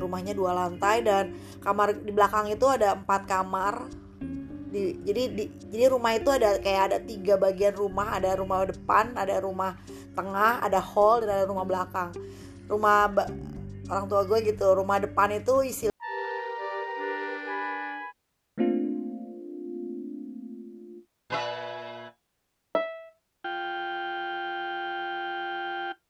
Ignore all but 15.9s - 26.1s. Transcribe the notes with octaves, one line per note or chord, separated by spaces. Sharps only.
G4 A#4 B4 A5 A#5
D5
D4
G#5 B5
A3 A#3 C4 D4 F4
A#2 B4 E5
E5
F4 G5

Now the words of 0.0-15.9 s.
rumahnya dua lantai dan kamar di belakang itu ada empat kamar di, jadi di, jadi rumah itu ada kayak ada tiga bagian rumah ada rumah depan ada rumah tengah ada hall dan ada rumah belakang. Rumah orang tua gue gitu rumah depan itu isi